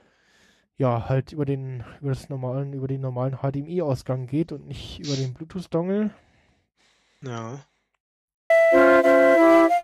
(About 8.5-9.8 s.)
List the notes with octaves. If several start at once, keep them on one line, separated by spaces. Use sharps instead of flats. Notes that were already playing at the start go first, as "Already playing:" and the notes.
Already playing: E5
C#4 F4 C5
C#4 F4 C5 E5
E4 G4 C#5
F5